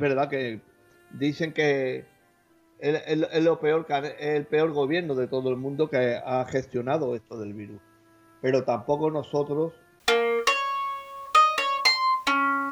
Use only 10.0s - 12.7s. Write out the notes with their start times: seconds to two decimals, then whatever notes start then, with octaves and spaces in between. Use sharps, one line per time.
10.08 A#3
10.47 C#5
11.35 D#5
11.58 C#5
11.85 C6
12.27 C#4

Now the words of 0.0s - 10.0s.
verdad que dicen que es lo peor, el peor gobierno de todo el mundo que ha gestionado esto del virus. Pero tampoco nosotros